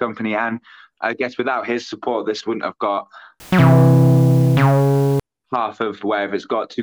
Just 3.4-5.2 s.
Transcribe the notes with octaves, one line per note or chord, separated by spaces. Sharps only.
F#3
C3 E3
C#3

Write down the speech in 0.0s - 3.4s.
company, and I guess without his support, this wouldn't have got